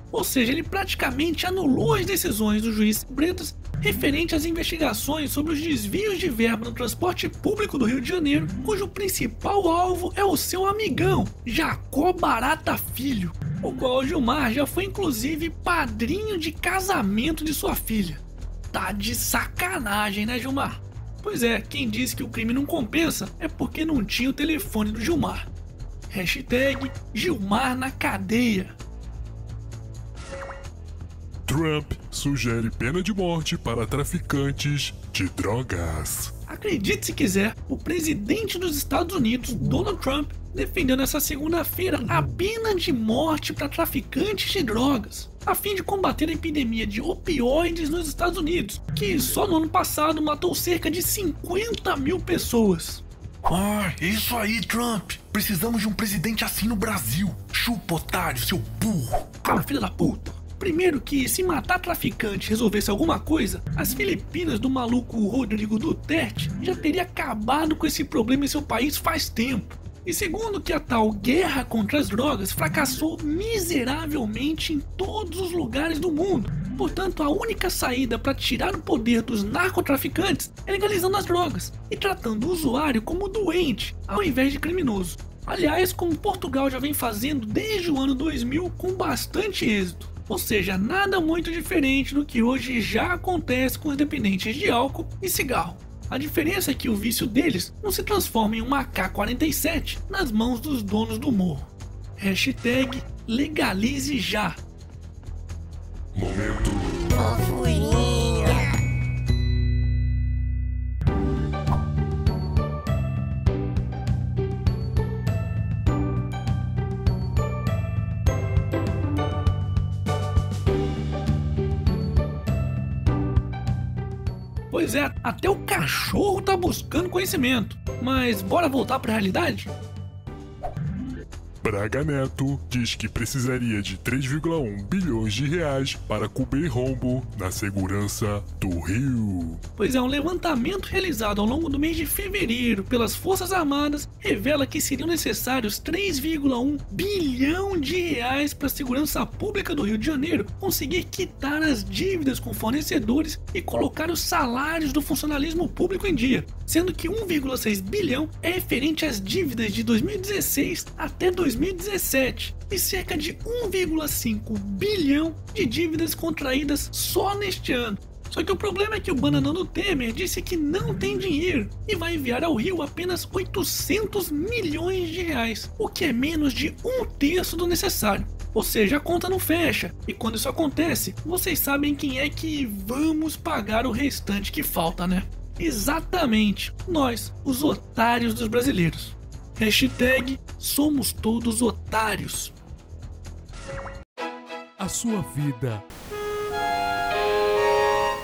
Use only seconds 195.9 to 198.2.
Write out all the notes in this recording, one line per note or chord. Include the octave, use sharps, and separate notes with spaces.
G#4
G2 F5 G#5
G#4 C5 D#5
G#2 C#5 G#5 A#5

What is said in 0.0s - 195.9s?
Ou seja, ele praticamente anulou as decisões do juiz Bretas referente às investigações sobre os desvios de verba no transporte público do Rio de Janeiro, cujo principal alvo é o seu amigão, Jacó Barata Filho, o qual Gilmar já foi inclusive padrinho de casamento de sua filha. Tá de sacanagem, né, Gilmar? Pois é, quem disse que o crime não compensa é porque não tinha o telefone do Gilmar. Hashtag Gilmar na cadeia. Trump sugere pena de morte para traficantes de drogas. Acredite se quiser, o presidente dos Estados Unidos, Donald Trump, defendeu nessa segunda-feira a pena de morte para traficantes de drogas, a fim de combater a epidemia de opioides nos Estados Unidos, que só no ano passado matou cerca de 50 mil pessoas. Ah, isso aí, Trump. Precisamos de um presidente assim no Brasil. Chupa, otário, seu burro. Cala, filha da puta. Primeiro que se matar traficante resolvesse alguma coisa, as Filipinas do maluco Rodrigo Duterte já teria acabado com esse problema em seu país faz tempo. E segundo que a tal guerra contra as drogas fracassou miseravelmente em todos os lugares do mundo. Portanto, a única saída para tirar o poder dos narcotraficantes é legalizando as drogas e tratando o usuário como doente, ao invés de criminoso. Aliás, como Portugal já vem fazendo desde o ano 2000 com bastante êxito. Ou seja, nada muito diferente do que hoje já acontece com os dependentes de álcool e cigarro. A diferença é que o vício deles não se transforma em uma AK-47 nas mãos dos donos do morro. Hashtag legalize já. Momento Pois é, até o cachorro tá buscando conhecimento. Mas bora voltar para a realidade? Braga Neto diz que precisaria de 3,1 bilhões de reais para cobrir rombo na segurança do Rio. Pois é, um levantamento realizado ao longo do mês de fevereiro pelas Forças Armadas revela que seriam necessários 3,1 bilhão de reais para a segurança pública do Rio de Janeiro conseguir quitar as dívidas com fornecedores e colocar os salários do funcionalismo público em dia, sendo que 1,6 bilhão é referente às dívidas de 2016 até 2020. 2017 e cerca de 1,5 bilhão de dívidas contraídas só neste ano. Só que o problema é que o bananão Temer disse que não tem dinheiro e vai enviar ao Rio apenas 800 milhões de reais, o que é menos de um terço do necessário. Ou seja, a conta não fecha. E quando isso acontece, vocês sabem quem é que vamos pagar o restante que falta, né? Exatamente, nós, os otários dos brasileiros. Hashtag somos todos otários. A sua vida